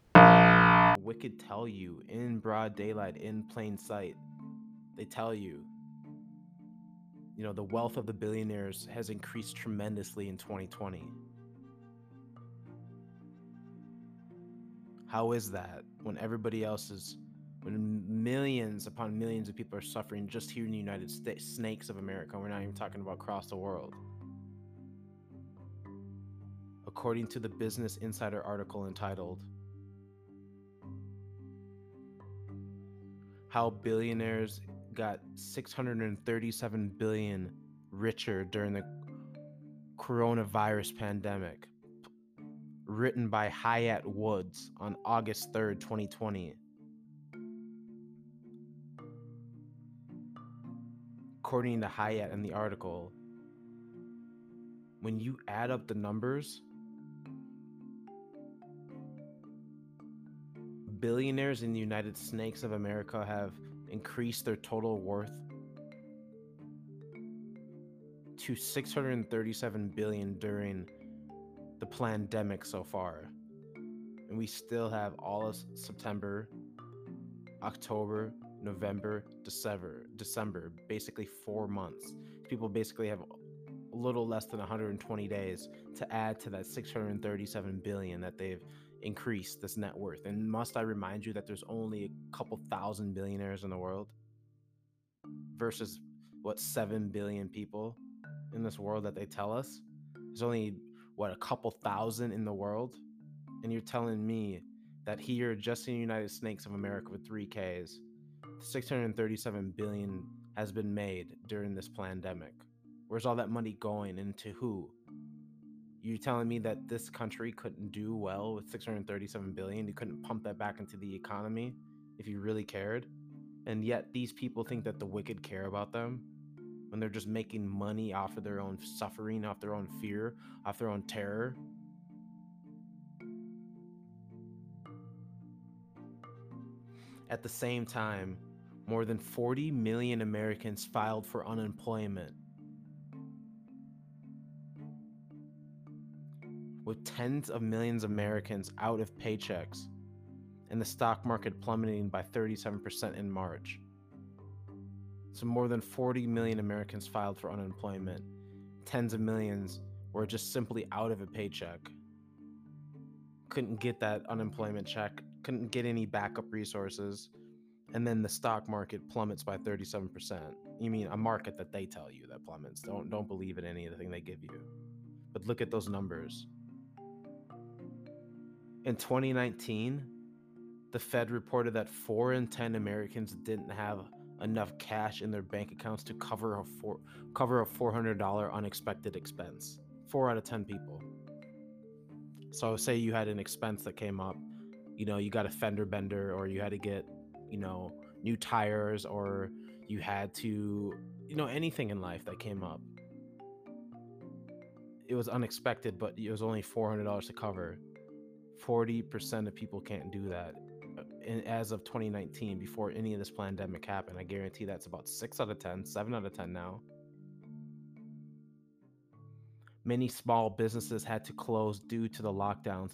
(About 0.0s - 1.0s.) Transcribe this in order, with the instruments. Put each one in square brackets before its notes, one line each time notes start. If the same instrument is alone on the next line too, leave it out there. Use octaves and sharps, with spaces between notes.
[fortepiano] A#1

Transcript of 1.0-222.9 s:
wicked tell you in broad daylight, in plain sight, they tell you, you know, the wealth of the billionaires has increased tremendously in 2020 How is that when everybody else is, when millions upon millions of people are suffering just here in the United States, snakes of America? We're not even talking about across the world. According to the Business Insider article entitled, How Billionaires Got 637 Billion Richer During the Coronavirus Pandemic written by Hiatt Woods on August 3rd, 2020. According to Hiatt in the article, when you add up the numbers, billionaires in the United Snakes of America have increased their total worth to 637 billion during the pandemic so far. And we still have all of September, October, November, December, December, basically 4 months. People basically have a little less than 120 days to add to that 637 billion that they've increased this net worth. And must I remind you that there's only a couple thousand billionaires in the world versus what 7 billion people in this world that they tell us? There's only what a couple thousand in the world. And you're telling me that here just in the United Snakes of America with 3Ks, 637 billion has been made during this pandemic. Where's all that money going into who? You telling me that this country couldn't do well with 637 billion? You couldn't pump that back into the economy if you really cared? And yet these people think that the wicked care about them when they're just making money off of their own suffering, off their own fear, off their own terror. At the same time, more than 40 million Americans filed for unemployment. With tens of millions of Americans out of paychecks and the stock market plummeting by 37% in March. So, more than 40 million Americans filed for unemployment. Tens of millions were just simply out of a paycheck. Couldn't get that unemployment check, couldn't get any backup resources, and then the stock market plummets by 37%. You mean a market that they tell you that plummets. Don't don't believe in anything they give you. But look at those numbers. In 2019, the Fed reported that 4 in 10 Americans didn't have enough cash in their bank accounts to cover a four, cover a $400 unexpected expense. 4 out of 10 people. So say you had an expense that came up, you know, you got a fender bender or you had to get you know, new tires or you had to, you know, anything in life that came up. It was unexpected, but it was only $400 to cover. 40% of people can't do that. And as of 2019, before any of this pandemic happened, I guarantee that's about 6 out of 10, 7 out of 10 now. Many small businesses had to close due to the lockdowns